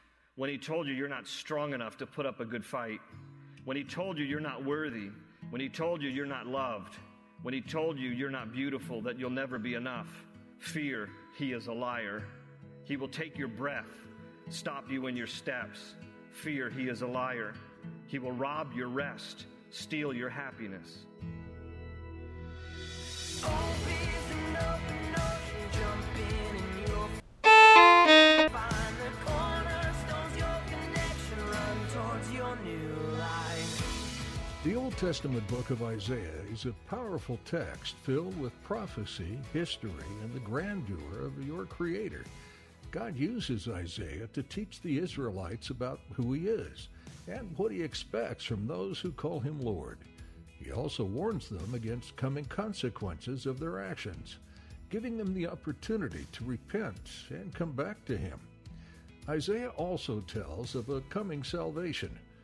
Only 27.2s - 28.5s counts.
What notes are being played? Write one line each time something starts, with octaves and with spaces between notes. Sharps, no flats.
A4
F4
D#4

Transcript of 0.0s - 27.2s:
when he told you you're not strong enough to put up a good fight, when he told you you're not worthy, when he told you you're not loved, when he told you you're not beautiful, that you'll never be enough, fear, he is a liar. He will take your breath stop you in your steps. Fear he is a liar. He will rob your rest, steal your happiness.